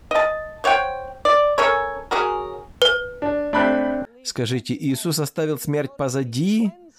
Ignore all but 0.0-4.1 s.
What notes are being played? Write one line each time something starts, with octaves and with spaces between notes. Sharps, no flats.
D#5 A5
C5 C#5 F#5 G5
D5
C#4 A4 A#4 C#5
C#4 F#4 G#4 A#4
B4
D4
A3 C4 D4 B5 F#6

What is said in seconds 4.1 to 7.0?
скажите, Иисус оставил смерть позади?